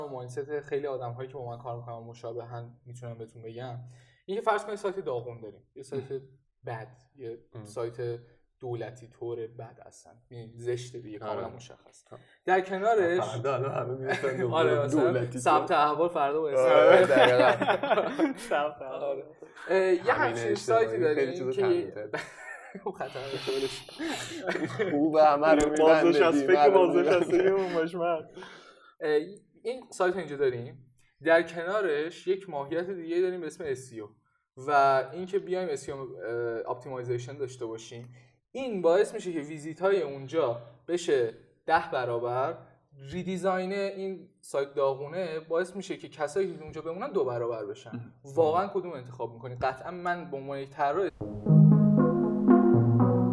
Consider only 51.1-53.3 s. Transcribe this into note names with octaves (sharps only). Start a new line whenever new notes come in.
G#2
D#3 G#3
G#3
B3 F4
G#3
B3 F4
A#2
F#3 B3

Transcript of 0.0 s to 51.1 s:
و مایندست خیلی آدم هایی که با من کار می‌کنن مشابهن می‌تونم بهتون بگم. اینکه فرض کنید سایت داغون داریم. یه سایت بد یه. سایت دولتی طور بد هستن. یعنی زشته دیگه آره. کاملا مشخص. در کنارش آره دولتی ثبت احوال فردا با آره،. اه، یه همچین سایتی داریم چیز که خوبه همه رو بازنشست بیمه فکر من. اه، این سایت اینجا داریم. در کنارش یک ماهیت دیگه داریم به اسم SEO و اینکه بیایم SEO اپتیمایزیشن داشته باشیم. این باعث میشه که ویزیت های اونجا بشه ده برابر. redesign این سایت داغونه باعث میشه که کسایی که اونجا بمونن دو برابر بشن. واقعا کدوم انتخاب می‌کنی؟ قطعا من به عنوان یک طراح